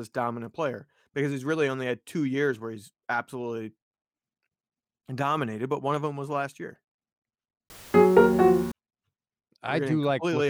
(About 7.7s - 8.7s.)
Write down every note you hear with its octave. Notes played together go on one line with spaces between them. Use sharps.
F#3 G#4
D#2 A#4
F3 F#4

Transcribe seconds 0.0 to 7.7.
this dominant player because he's really only had two years where he's absolutely dominated, but one of them was last year.